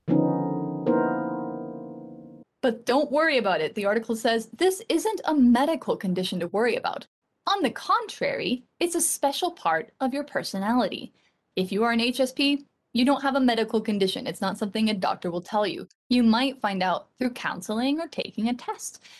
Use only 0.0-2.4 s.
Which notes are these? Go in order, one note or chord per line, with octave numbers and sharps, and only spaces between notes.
D3 D#3 F3 B3 C#4 D#4
A#3 B3 D#4 E4 A#4 C5